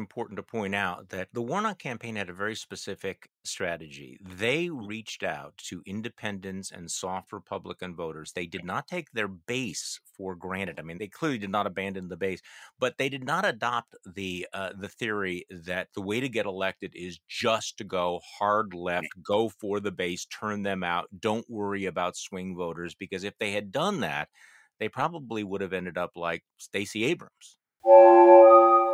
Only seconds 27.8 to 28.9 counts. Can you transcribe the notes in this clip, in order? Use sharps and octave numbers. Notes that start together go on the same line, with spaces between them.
F4 C#5 G5 A5
G5 D#6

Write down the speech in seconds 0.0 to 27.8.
important to point out that the Warnock campaign had a very specific strategy. They reached out to independents and soft Republican voters. They did not take their base for granted. I mean, they clearly did not abandon the base, but they did not adopt the uh, the theory that the way to get elected is just to go hard left, go for the base, turn them out. Don't worry about swing voters because if they had done that, they probably would have ended up like Stacey Abrams,